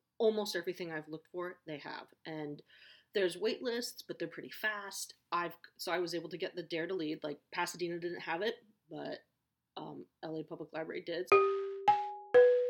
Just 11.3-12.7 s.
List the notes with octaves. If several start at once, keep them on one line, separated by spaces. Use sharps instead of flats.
G4
G#5
B4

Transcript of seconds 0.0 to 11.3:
almost everything I've looked for, they have. And there's wait lists, but they're pretty fast. I've so I was able to get the Dare to Lead. Like Pasadena didn't have it, but um, LA Public Library did.